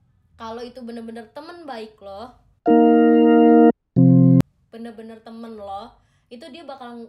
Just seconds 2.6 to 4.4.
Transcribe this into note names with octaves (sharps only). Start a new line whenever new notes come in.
A#3 D#4 A#4 F5
C3 F3 C4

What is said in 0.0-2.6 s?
kalau itu bener-bener temen baik lo